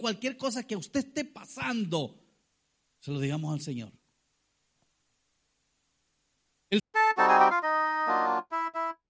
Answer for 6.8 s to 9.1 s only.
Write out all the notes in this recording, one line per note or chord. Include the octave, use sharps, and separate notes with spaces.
A4 A5
G3 C4 D#4 F#4 A4 A5
G#4 G#5
G4 G5
F4 F5
D#4 D#5
F#3 A#3 D4 F4
E4 E5
E4 E5